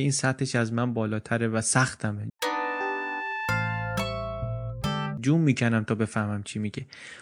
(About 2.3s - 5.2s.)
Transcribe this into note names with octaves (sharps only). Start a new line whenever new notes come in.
B3 D4 D#4 A5
G4
A1 C5 F5
G3 E5 C#6
A#2
D3 G3 G#3 G4 A4 D5